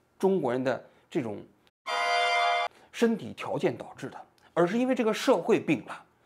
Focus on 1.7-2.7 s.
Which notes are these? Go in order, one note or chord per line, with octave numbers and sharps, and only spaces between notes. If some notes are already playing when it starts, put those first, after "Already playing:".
B4 D#5 F5 G#5 C6 D6